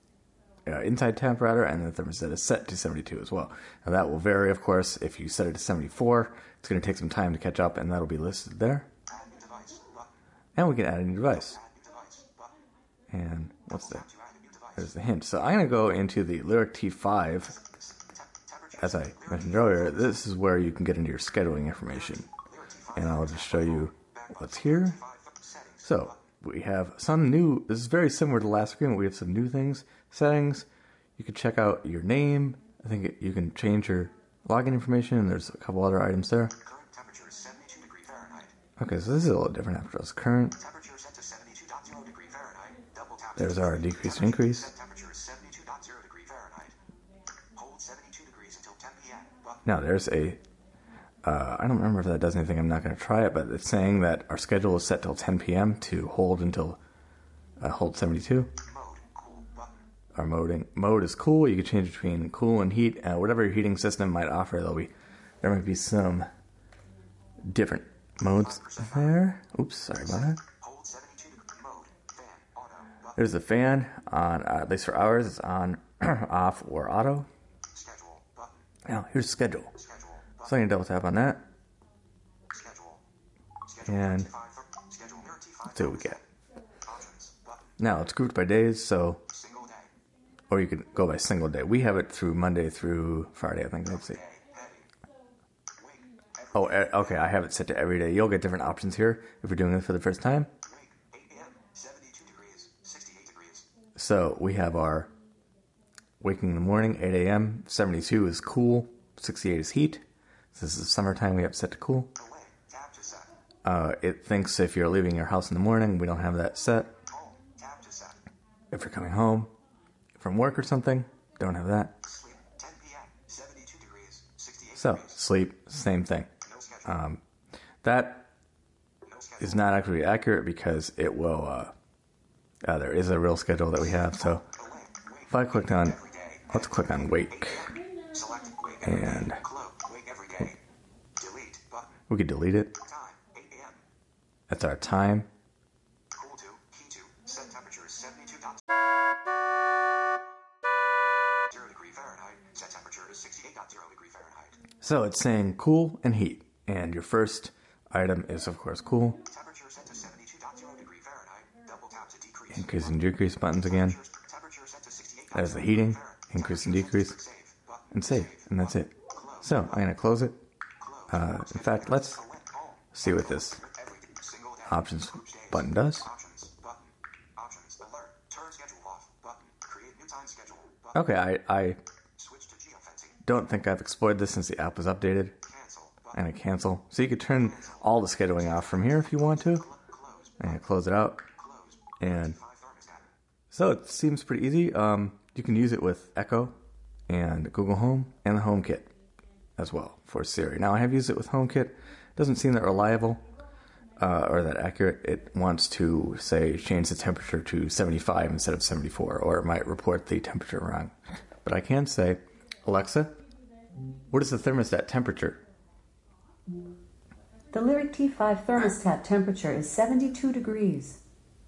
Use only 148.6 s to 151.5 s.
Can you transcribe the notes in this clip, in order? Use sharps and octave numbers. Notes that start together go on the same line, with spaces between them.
E4 C#5 F5
F#4 D5
B4 D5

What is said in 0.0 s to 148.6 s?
uh, inside temp rather, and the thermostat is set to 72 as well. Now that will vary, of course. If you set it to 74, it's going to take some time to catch up, and that'll be listed there. And we can add a new device. And what's that? There's the hint. So I'm going to go into the Lyric T5. As I mentioned earlier, this is where you can get into your scheduling information. And I'll just show you what's here. So we have some new, this is very similar to last screen, we have some new things. Settings, you can check out your name. I think it, you can change your login information, and there's a couple other items there. Okay, so this is a little different after this. Current. There's our decrease and increase. Now there's a. Uh, I don't remember if that does anything. I'm not going to try it, but it's saying that our schedule is set till 10 p.m. to hold until uh, hold 72. Our moding mode is cool. You can change between cool and heat. Uh, whatever your heating system might offer, there'll be there might be some different modes there. Oops, sorry about that. There's a fan on, uh, at least for ours, it's on, off, or auto. Now, here's schedule. So Double tap on that. And see what we get. Now, it's grouped by days, so, or you can go by single day. We have it through Monday through Friday, I think. Let's see. Oh, okay. I have it set to every day. You'll get different options here if you're doing this for the first time. So we have our waking in the morning, 8 a.m. 72 is cool, 68 is heat. This is summertime. We have set to cool. Uh, it thinks if you're leaving your house in the morning, we don't have that set. If you're coming home from work or something, don't have that. So sleep, same thing. Um, that is not actually accurate because it will. Uh, uh, there is a real schedule that we have. So if I click on, let's click on wake, and we could delete it. That's our time.